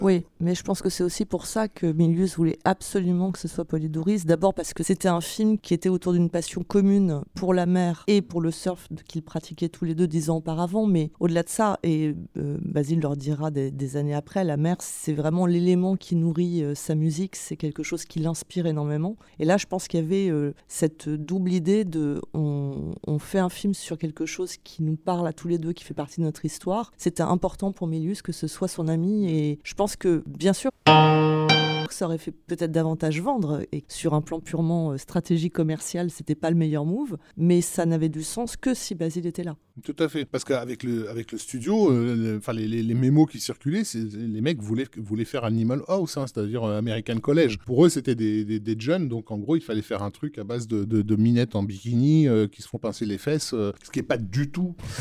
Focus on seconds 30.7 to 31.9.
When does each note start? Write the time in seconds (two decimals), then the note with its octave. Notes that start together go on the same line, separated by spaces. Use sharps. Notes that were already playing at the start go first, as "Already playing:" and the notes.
30.87 D#3
31.49 G5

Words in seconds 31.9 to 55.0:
que ça aurait fait peut-être davantage vendre et sur un plan purement stratégie commerciale, c'était pas le meilleur move, mais ça n'avait du sens que si Basile était là. Tout à fait. Parce qu'avec le, avec le studio, le- enfin les, les, les mémos qui circulaient, c'est- les mecs voulaient, voulaient faire Animal House, hein, c'est-à-dire euh, American College. Pour eux, c'était des, des, des jeunes, donc en gros, il fallait faire un truc à base de, de, de minettes en bikini euh, qui se font pincer les fesses, euh, ce qui est pas du tout